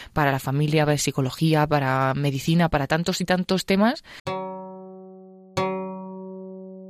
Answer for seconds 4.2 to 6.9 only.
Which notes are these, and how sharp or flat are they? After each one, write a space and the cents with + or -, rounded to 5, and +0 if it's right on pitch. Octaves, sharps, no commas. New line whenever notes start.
F#3 +30
F#3 +35